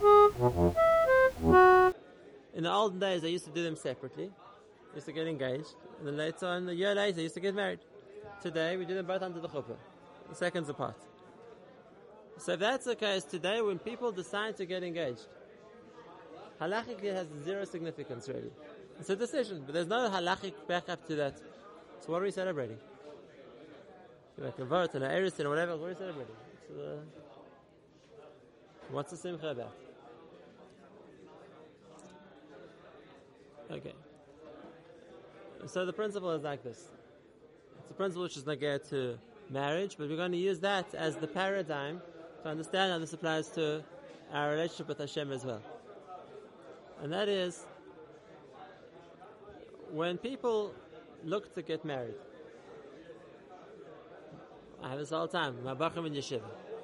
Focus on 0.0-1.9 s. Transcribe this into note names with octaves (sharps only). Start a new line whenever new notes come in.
G#4
B2
F2
E5
C5
E2
F#4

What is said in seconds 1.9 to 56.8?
In the olden days, they used to do them separately. They used to get engaged, and then later on, a year later, they used to get married. Today, we do them both under the chuppah seconds apart. So if that's the case today, when people decide to get engaged, halachically has zero significance really. It's a decision, but there's no halachic backup to that. So what are we celebrating? Like a vort and an eris or whatever, what are we celebrating? Uh, what's the simcha about? Okay. So the principle is like this. It's a principle which is negated to marriage, but we're going to use that as the paradigm to understand how this applies to our relationship with Hashem as well. And that is, when people look to get married, I have this all the time, my bachim in yeshiva.